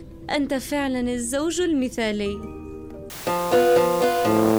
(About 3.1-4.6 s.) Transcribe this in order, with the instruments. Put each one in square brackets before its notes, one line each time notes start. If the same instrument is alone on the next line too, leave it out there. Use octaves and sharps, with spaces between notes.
[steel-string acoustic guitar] F3
B3 F4 B4
F3
B3 F4 B4
[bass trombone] A2 [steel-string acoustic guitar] F3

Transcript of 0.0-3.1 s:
أنت فعلا الزوج المثالي